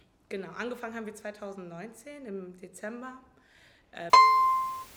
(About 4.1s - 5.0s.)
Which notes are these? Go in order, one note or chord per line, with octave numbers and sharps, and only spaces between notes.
C6